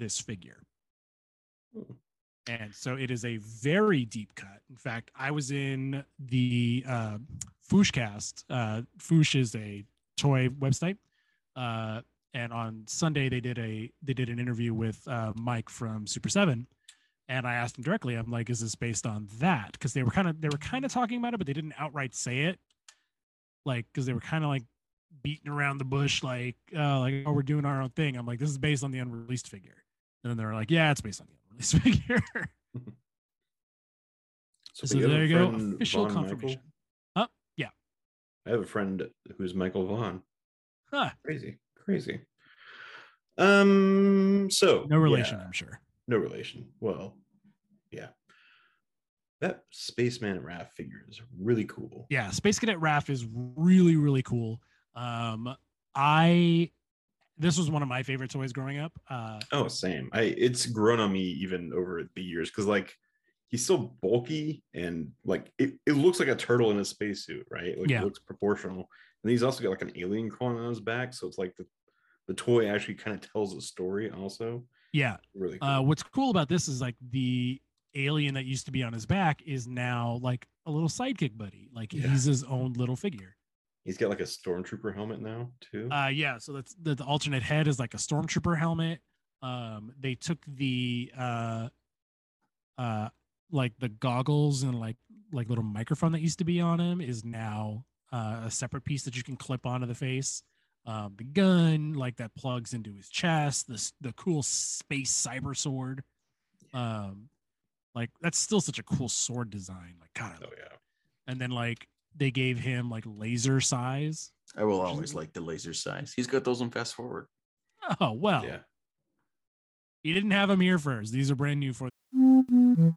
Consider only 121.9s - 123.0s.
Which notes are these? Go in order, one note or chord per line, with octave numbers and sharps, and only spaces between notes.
C4
B3
E3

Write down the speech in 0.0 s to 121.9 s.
this figure. And so it is a very deep cut. In fact, I was in the uh, Fwooshcast. Uh, Fwoosh is a toy website, uh, and on Sunday they did a they did an interview with uh, Mike from Super Seven, and I asked him directly. I'm like, "Is this based on that?" Because they were kind of they were kind of talking about it, but they didn't outright say it. Like, because they were kind of like beating around the bush, like, oh, like, oh, we're doing our own thing. I'm like, this is based on the unreleased figure. And then they're like, yeah, it's based on the unreleased figure. So, so there you go. Official Von Michael? confirmation. Huh? Yeah. I have a friend who's Michael Vaughn. Huh. Crazy, crazy. Um. So No relation, yeah, I'm sure. no relation. Well, yeah. That spaceman Raph figure is really cool. Yeah. Space Cadet Raph is really, really cool. Um, I, this was one of my favorite toys growing up. Uh, Oh, same. I it's grown on me even over the years because like he's so bulky and like it, it looks like a turtle in a spacesuit, right? Like Yeah. it looks proportional. And he's also got like an alien crawling on his back. So it's like the, the toy actually kind of tells a story also. yeah. Really cool. Uh, what's cool about this is like the alien that used to be on his back is now like a little sidekick buddy. Like Yeah. he's his own little figure. he's got like a stormtrooper helmet now too. Uh, yeah. So that's the, the alternate head is like a stormtrooper helmet. Um, they took the uh, uh, like the goggles and like like little microphone that used to be on him is now uh, a separate piece that you can clip onto the face. Um, the gun like that plugs into his chest. The the cool space cyber sword. Um, like that's still such a cool sword design. Like God, I oh love yeah. and then like they gave him like laser sais. I will always like the laser sais. He's got those on fast forward. Oh well, Yeah. He didn't have them here first. These are brand new for